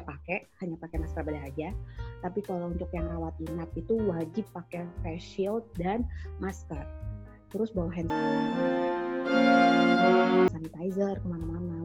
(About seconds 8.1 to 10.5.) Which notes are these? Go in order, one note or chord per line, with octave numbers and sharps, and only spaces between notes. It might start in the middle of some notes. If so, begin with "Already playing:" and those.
Already playing: D#3 A#3 C#4 A5
F3 C4
F3 A#3 C#4 F5
F#3 A#3 C#4